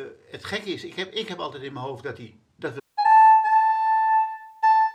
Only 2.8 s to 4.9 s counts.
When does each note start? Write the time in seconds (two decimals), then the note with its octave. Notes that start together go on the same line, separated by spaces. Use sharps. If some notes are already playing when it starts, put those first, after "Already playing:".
2.98 G#5
3.05 A5
3.45 A5
4.63 A5